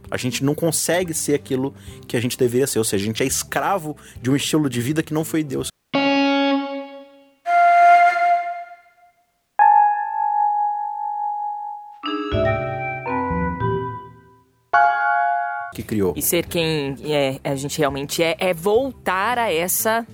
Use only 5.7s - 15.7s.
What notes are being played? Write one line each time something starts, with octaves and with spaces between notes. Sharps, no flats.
C#4 C#5
F5
G#5 A5
D4 D#4 G#4 E6
D2 G#2 A3 F#4 D5 E5
C3 G5 A#6
F#2 C4 B4 A5
D#2 F3
A#2 E3 G4 B5
F5 G#5 C#6 F6 F#6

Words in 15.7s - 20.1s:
que criou. E ser quem é, a gente realmente é, é voltar a essa.